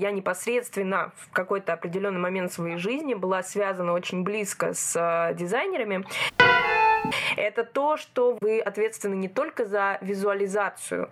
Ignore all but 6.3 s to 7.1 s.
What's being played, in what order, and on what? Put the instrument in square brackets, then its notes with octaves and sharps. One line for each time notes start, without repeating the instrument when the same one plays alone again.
[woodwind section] F#4 A#4 F5 [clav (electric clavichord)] B4
[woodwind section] A4 G#5 A5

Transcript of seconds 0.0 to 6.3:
я непосредственно в какой-то определенный момент своей жизни была связана очень близко с э, дизайнерами.